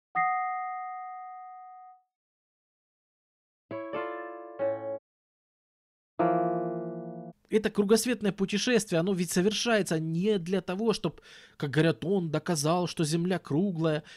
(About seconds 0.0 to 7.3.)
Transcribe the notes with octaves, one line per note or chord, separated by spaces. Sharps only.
F#5 D#6 A#6 C7
E4 C#5
E4 F4 A4 D5
A2 C#4
E3 F3 A#3